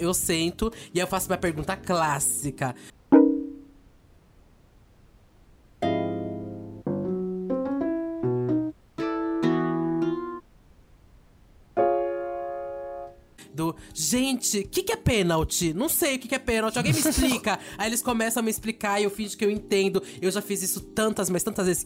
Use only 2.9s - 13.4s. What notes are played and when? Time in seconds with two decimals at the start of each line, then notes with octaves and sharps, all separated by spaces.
3.12 C#4 D#4 A#4 B4
5.82 G#2 F3 G#3 C4 E4 G4 D#5 F5
6.87 G1
7.05 F#3
7.50 C4
7.65 C#4
7.81 E4
8.23 B2
8.49 D#4
8.98 E4 A4 B4 D5
9.43 E3 B3 F#4 B4
10.02 F4
11.77 F4 G#4 C#5